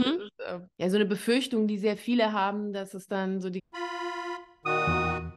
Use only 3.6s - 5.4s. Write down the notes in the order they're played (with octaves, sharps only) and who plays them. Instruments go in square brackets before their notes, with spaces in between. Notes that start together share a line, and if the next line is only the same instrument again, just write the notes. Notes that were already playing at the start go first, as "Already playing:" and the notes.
[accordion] F4 B5
[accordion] A#2 D#3 F#4 [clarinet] D#6
[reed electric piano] E2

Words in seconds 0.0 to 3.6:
Mhm. Ist, äh, ja, so eine Befürchtung, die sehr viele haben, dass es dann so die